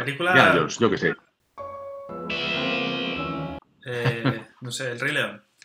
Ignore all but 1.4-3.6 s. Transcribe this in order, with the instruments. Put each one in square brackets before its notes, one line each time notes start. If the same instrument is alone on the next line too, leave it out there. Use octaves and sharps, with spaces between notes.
[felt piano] C#5 C#6
[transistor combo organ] F3 G#3 B3 [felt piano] E6
[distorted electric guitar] D5 E5
[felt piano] A#3 C4
[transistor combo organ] D#2 E3 F3 [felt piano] C#4 E6